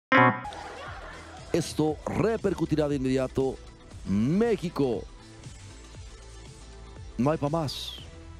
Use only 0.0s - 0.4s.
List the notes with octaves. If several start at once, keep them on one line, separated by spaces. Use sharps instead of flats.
B2 C4 C#4